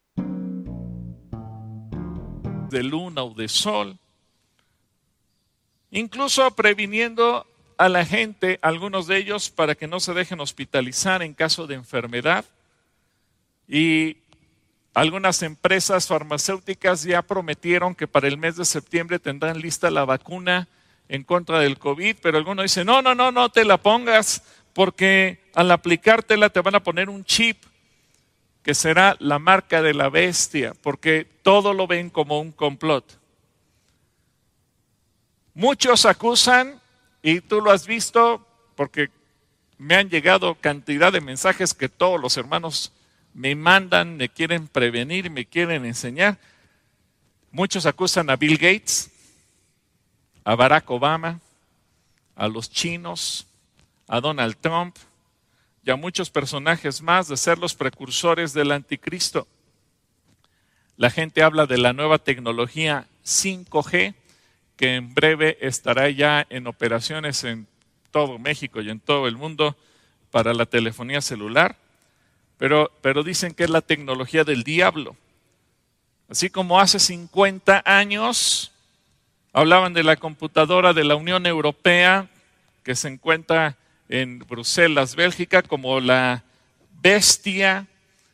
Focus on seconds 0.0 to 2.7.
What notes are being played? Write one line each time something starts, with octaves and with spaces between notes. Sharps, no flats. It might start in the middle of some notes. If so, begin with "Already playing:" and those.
F#3 A#3 C4 D4
A#1
A2
D2 F3
E1
A#2 D#3 G3